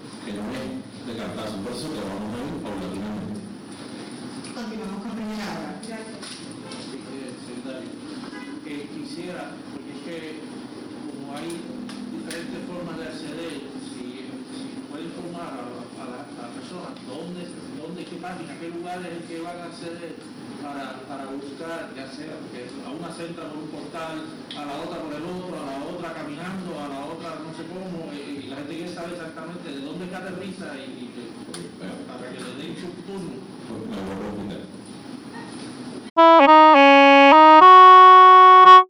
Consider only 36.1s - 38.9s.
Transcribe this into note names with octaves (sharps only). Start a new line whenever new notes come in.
E4
C#4
D#4
C#4
D#4
F#4
F#4